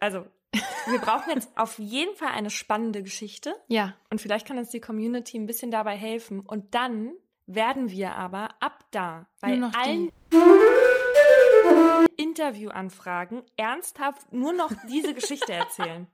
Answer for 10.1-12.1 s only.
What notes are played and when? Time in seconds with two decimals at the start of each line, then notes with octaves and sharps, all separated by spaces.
10.32 E4
10.41 F4
10.49 G4
10.59 A4
10.67 B4
10.76 C5
10.83 B4
11.15 D5
11.28 C5
11.39 B4
11.51 A4
11.63 F4
11.70 D4
11.75 E4